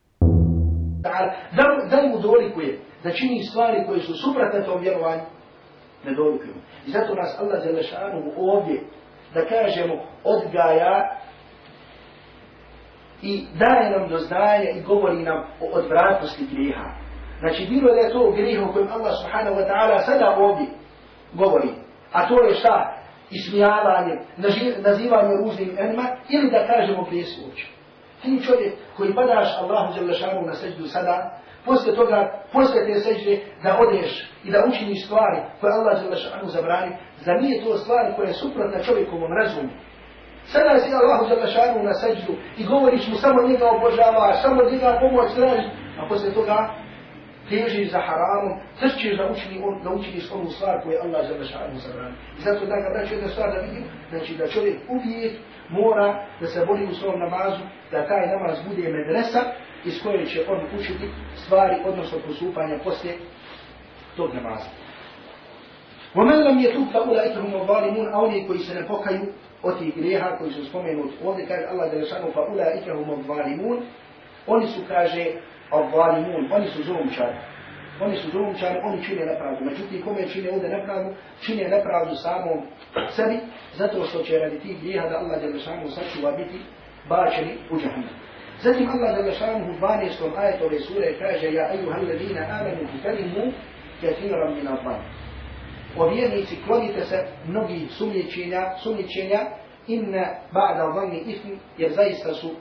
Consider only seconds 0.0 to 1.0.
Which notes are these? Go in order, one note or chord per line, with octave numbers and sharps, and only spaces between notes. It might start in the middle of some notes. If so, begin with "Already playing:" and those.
E2